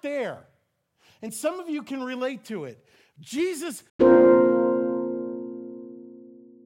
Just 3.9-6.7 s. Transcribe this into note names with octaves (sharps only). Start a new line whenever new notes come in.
A#3 C4 D4 F4 A#4 C5